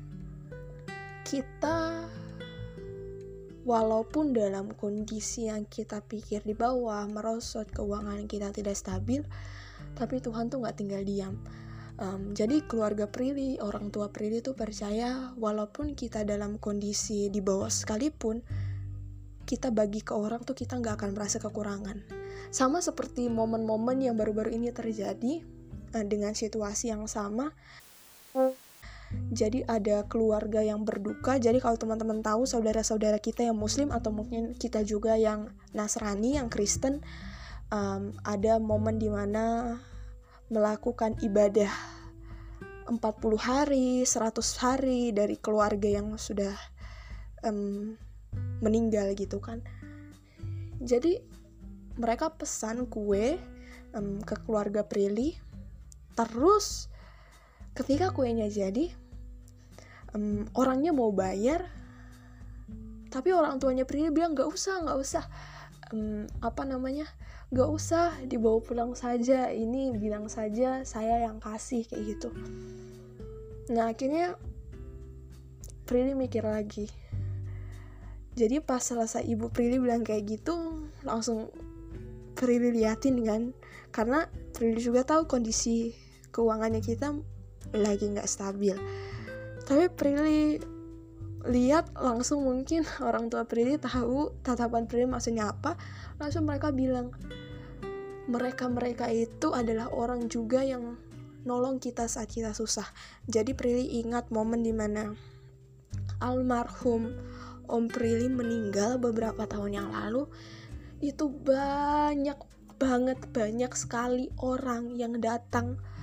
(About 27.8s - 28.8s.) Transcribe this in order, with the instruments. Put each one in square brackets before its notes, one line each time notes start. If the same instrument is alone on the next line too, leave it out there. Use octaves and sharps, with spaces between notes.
[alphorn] C4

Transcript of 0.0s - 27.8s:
kita walaupun dalam kondisi yang kita pikir di bawah merosot keuangan kita tidak stabil tapi Tuhan tuh nggak tinggal diam Um, jadi keluarga Prilly, orang tua Prilly itu percaya walaupun kita dalam kondisi di bawah sekalipun, kita bagi ke orang tuh kita nggak akan merasa kekurangan. Sama seperti momen-momen yang baru-baru ini terjadi uh, dengan situasi yang sama.